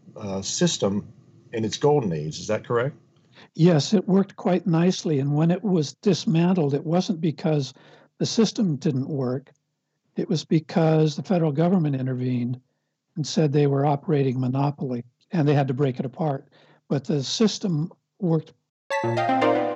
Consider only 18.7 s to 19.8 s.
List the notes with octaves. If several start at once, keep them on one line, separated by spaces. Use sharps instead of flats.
C#5 A5 B6
A#2
D#5 F5 G5
C4
D#4 F4 A#4 C5 D5 F5
B3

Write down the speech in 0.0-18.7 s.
uh, system in its golden age. Is that correct? Yes, it worked quite nicely. And when it was dismantled, it wasn't because the system didn't work it was because the federal government intervened and said they were operating monopoly and they had to break it apart. But the system worked